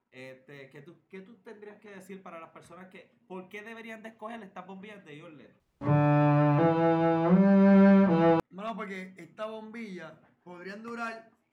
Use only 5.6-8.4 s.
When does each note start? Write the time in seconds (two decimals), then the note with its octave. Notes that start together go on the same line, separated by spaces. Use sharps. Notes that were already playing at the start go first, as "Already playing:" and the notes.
5.83 D3
6.58 E3
7.33 G3
8.09 E3